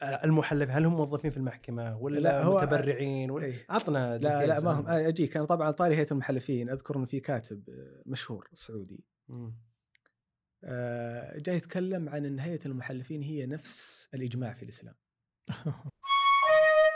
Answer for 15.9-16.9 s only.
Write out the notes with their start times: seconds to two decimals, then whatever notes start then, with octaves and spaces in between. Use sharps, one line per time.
16.05 C#6
16.45 D#5